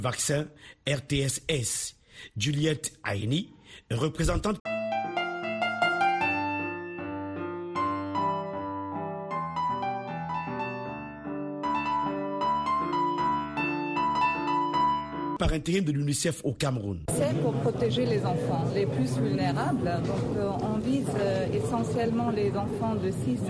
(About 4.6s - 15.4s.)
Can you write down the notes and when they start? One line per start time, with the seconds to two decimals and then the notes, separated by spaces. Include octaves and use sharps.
4.65 A2 E5
4.92 G5
5.04 F3
5.17 F5
5.42 A2 E5
5.62 F5
5.82 F3 F5
6.01 G5
6.20 G2 A5
6.59 F3
6.98 G2
7.36 F3
7.75 G2 C6
8.15 E3 G3 B5
8.53 G2
8.92 E3 G3
9.31 E2 C6
9.56 B5
9.69 B2 G3
9.82 G5
10.08 E2 A5
10.29 B5
10.34 A5
10.47 B2 G3
10.59 A5
10.85 D2
11.25 D3 G3
11.63 D2 B5
11.75 A5
11.85 B5
12.03 D3 G3
12.41 D2 B5
12.66 C6
12.80 D3 F3
12.93 B5
13.18 D2 B5
13.56 D3 F3 A5
13.95 D2 B5
14.15 B5
14.21 A5
14.35 D3 F3
14.47 B5
14.73 D2 B5
15.12 D3 F3